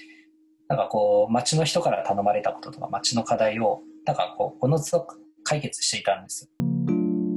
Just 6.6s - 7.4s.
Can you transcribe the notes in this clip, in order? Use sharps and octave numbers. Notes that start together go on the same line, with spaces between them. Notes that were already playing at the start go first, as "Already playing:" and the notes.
Already playing: C#3 F3 A#3
F#3 A3 D4 F4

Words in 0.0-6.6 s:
なんかこう、街の人から頼まれたこととか、街の課題を、なんかこう、おのずと解決していたんですよ。